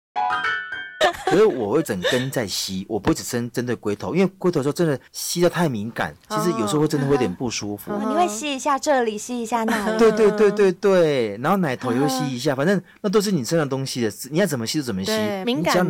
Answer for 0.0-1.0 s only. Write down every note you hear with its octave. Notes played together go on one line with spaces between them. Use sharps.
F#5 G#5 B5
D#6 F6 G6
E6 F#6 G6 A6 C#7 F#7
G6